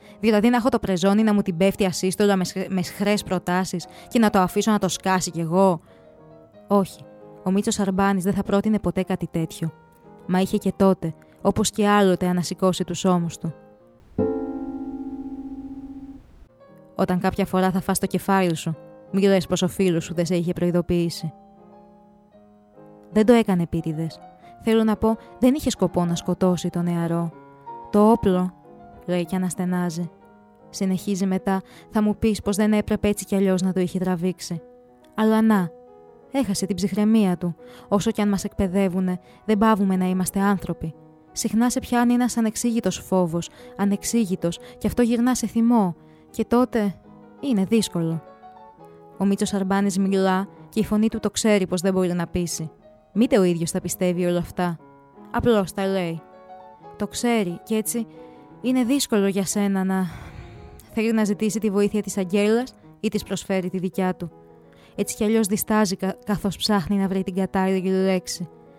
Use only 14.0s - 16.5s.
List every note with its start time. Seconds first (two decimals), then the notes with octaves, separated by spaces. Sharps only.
14.18 C4 C#4 E4 A4 C5